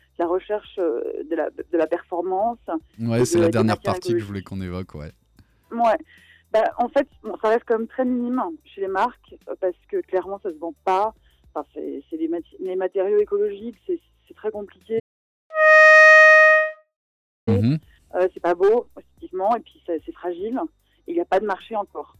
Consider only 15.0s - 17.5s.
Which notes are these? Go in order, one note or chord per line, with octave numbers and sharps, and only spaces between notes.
D#5